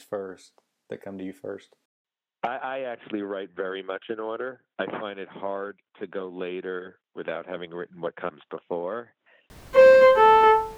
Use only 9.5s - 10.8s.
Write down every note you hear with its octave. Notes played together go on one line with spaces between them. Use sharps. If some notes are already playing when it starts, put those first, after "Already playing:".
C5
A4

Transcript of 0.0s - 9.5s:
first that come to you first? I, I actually write very much in order. I find it hard to go later without having written what comes before.